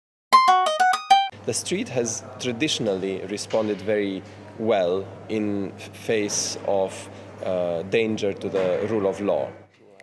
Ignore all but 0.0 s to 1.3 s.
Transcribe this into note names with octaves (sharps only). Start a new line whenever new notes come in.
C6
F#4
D#5
F#5
D#6
G5